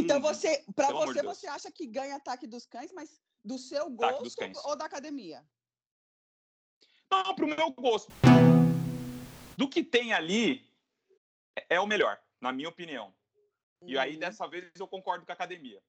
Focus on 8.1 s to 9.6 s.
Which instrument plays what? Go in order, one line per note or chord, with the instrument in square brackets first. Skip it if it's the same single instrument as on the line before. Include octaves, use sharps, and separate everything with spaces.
[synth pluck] C3 E3 B3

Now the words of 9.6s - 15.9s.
Do que tem ali, é o melhor, na minha opinião. Uhum. E aí, uhum. dessa vez, eu concordo com a academia.